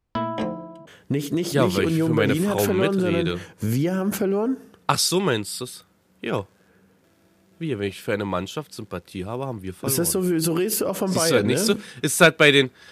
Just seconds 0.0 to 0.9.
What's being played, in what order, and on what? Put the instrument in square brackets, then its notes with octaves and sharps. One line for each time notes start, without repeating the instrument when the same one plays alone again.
[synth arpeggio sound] A#2 A3 A#3 [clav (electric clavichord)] E4
[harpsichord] D2 D3 C4 [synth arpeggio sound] F3 D#4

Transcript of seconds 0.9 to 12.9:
nicht, nicht, Ja, nicht Union Berlin hat Frau verloren, sondern mitrede. wir haben verloren? Ach so meinst du es? Ja. Wie, wenn ich für eine Mannschaft Sympathie habe, haben wir verloren. Ist das so, so redest du auch von Bayern, halt nicht ne? so? Ist halt bei den